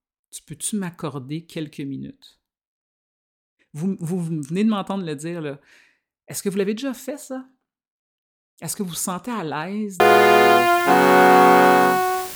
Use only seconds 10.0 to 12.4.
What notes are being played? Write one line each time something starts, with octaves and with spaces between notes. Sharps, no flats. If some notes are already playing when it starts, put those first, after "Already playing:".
Already playing: B2 G#3 B3 F4
C#3 F#3 B3 F#4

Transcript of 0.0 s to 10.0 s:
tu peux-tu m'accorder quelques minutes vous, vous, venez de m'entendre le dire. Est-ce que vous l'avez déjà fait, ça? Est-ce que vous vous sentez à l'aise